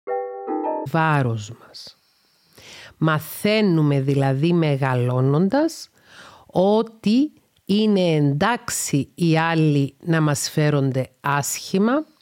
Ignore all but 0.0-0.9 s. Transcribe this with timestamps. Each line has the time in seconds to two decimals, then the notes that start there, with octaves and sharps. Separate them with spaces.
0.07 G4 B4 E5 G5
0.47 C#4 D#4 F4 G4 A4 A#4
0.64 D5 D#5 A5 A#5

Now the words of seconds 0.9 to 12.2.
βάρος μας. Μαθαίνουμε δηλαδή μεγαλώνοντας ότι είναι εντάξει οι άλλοι να μας φέρονται άσχημα,